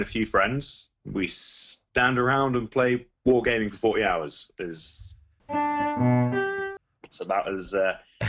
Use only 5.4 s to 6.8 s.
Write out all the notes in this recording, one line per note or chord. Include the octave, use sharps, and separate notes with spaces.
D4
B2
G4